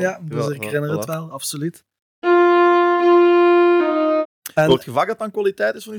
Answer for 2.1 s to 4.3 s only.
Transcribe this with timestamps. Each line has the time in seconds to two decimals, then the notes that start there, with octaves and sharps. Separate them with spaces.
2.24 F4
3.01 F4
3.80 D#4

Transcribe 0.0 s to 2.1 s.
ja, dus ik herinner het wel, absoluut.